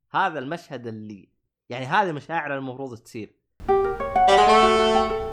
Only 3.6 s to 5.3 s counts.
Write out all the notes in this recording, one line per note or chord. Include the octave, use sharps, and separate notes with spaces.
G4
A#4
C#5
F#5
G3 F#5
G#3
A3 A4
F#4
F#4
G5
A4